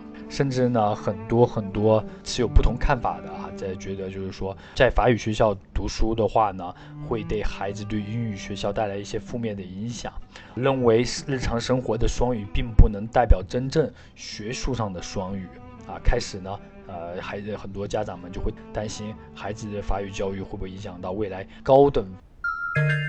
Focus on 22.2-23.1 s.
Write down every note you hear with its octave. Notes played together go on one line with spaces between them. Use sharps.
E6 F6
D3 A#4 D#5 G#6 C7 D#7
G6 A6 C7 F7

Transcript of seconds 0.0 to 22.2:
甚至呢，很多很多持有不同看法的啊，在觉得就是说，在法语学校读书的话呢，会对孩子对英语学校带来一些负面的影响，认为日常生活的双语并不能代表真正学术上的双语啊。开始呢，呃，孩子很多家长们就会担心孩子的法语教育会不会影响到未来高等